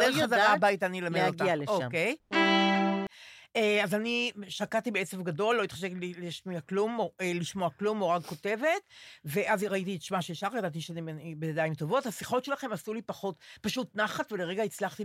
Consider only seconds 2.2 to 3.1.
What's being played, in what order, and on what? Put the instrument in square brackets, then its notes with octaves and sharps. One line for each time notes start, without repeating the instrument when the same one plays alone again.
[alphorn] G3 [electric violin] E4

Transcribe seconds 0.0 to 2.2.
יודעת. להגיע לשם.